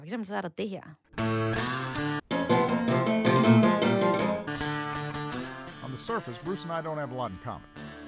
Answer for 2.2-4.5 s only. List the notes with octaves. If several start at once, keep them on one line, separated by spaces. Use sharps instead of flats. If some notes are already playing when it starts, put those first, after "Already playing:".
F2 C#4
C3 F3 B3
F2 A#3
C3 F3
F2 A3
C3 F3
A#3
A#2 A3
F3 G#3
A#2 G3
F3
G3
F2 G#3